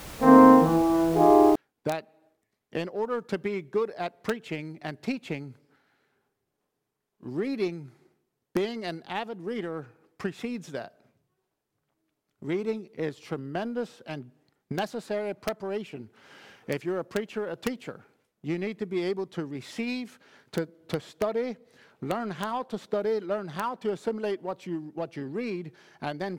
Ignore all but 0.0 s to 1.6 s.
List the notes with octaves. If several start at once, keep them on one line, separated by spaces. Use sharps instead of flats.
D#3 A3 A#3 C4
E3
D#4 F4 G4 G#4